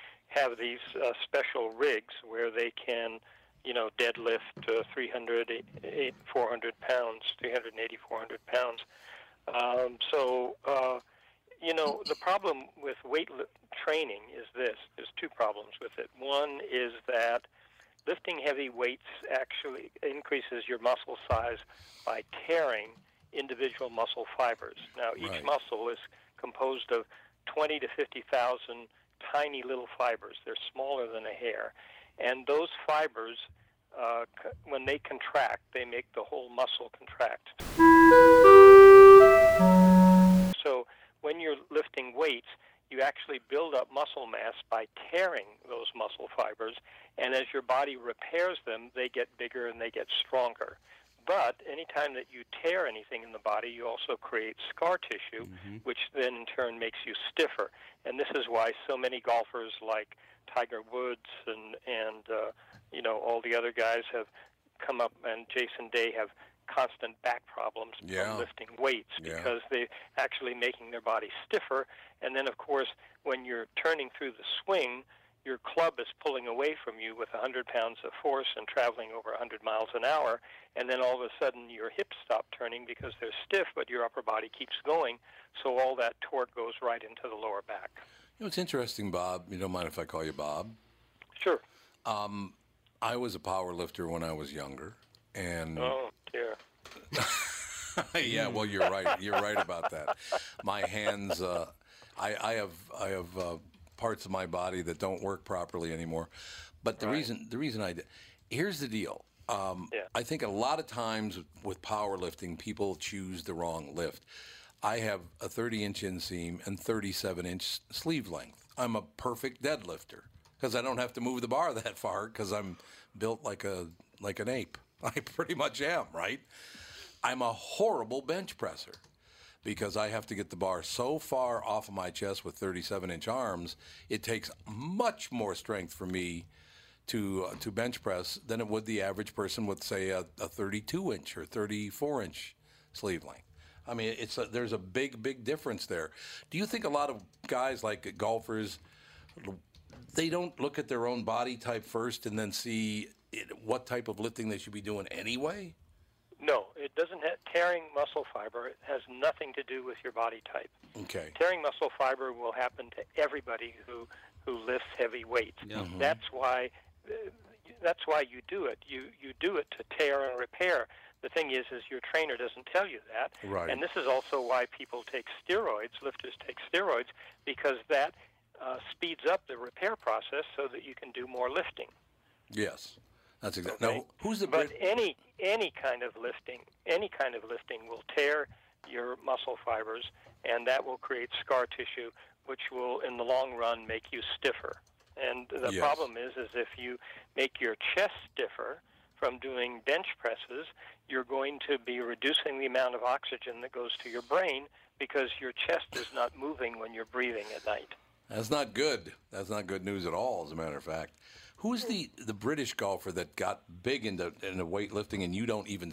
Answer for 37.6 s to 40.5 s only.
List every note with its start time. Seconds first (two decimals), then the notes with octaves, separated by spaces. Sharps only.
37.79 E4
38.11 B4
38.44 G4
39.20 E5
39.59 F#3